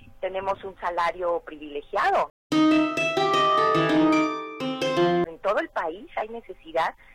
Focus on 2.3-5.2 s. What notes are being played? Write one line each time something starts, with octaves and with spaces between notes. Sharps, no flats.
D#4
E5
E5
G4
D#5
A4
E3
D#4
D6
C4
C5
F3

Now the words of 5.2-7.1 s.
En todo el país hay necesidad